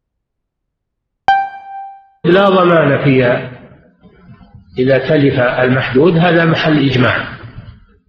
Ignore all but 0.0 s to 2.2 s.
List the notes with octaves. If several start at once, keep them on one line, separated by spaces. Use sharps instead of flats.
G5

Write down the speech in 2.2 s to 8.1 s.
لا ضمان فيها. إذا تلف المحدود هذا محل إجماع.